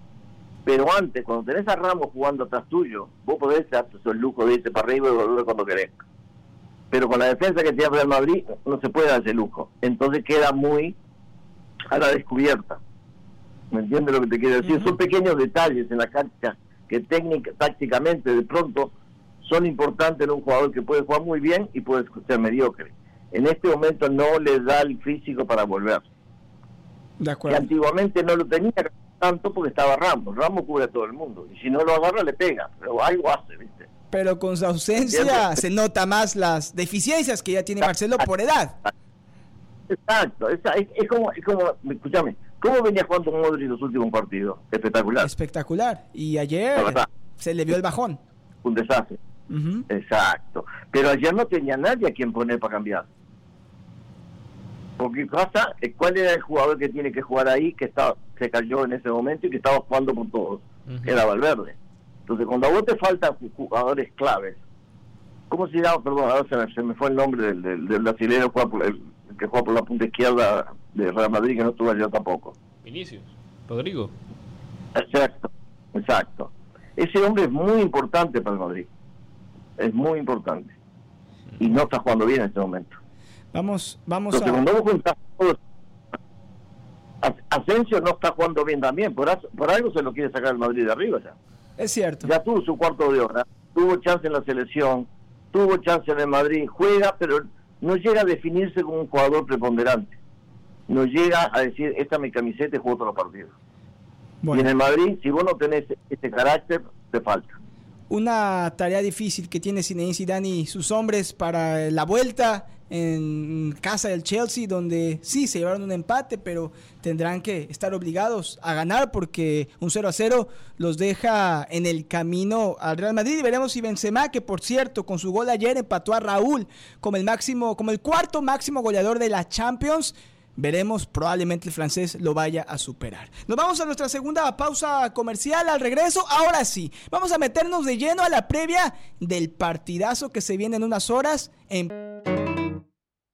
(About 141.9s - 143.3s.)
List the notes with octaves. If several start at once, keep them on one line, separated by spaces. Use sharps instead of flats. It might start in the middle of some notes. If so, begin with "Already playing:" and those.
Already playing: G#3
F#2 D#3 F#3
G#3
E4
E4